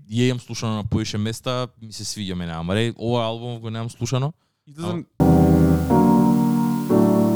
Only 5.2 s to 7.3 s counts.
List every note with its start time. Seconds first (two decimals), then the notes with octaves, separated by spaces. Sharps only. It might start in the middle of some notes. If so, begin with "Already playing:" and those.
Already playing: E2 C3 D#3 G3
5.90 D3 F#3 A#3
6.89 A2 F#3 A3 D4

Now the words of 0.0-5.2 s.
Ја имам слушано на поише места, ми се свиѓа мене, ама ре, ова албум го немам слушано. Излезе